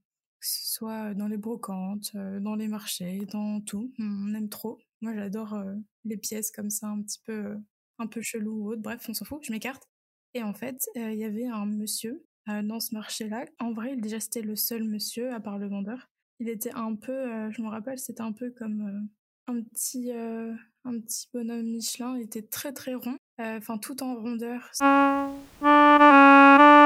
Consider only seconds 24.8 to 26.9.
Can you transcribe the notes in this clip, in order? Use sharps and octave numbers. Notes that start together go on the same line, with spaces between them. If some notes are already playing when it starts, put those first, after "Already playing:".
Already playing: C#4
D4
D4
C#4
D4